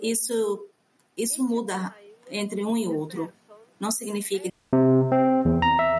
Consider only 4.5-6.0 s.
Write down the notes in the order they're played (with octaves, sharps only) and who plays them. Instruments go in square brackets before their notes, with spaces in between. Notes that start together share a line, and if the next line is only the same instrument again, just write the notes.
[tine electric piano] C3
C4
E2
A#5
E5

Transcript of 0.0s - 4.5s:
Isso, isso muda entre um e outro. Não significa